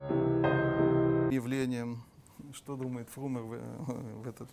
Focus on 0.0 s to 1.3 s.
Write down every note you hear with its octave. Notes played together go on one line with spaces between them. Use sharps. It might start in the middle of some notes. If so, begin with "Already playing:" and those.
Already playing: C#2 C#5
C3 E3
C#2 C5 D#5
C3 E3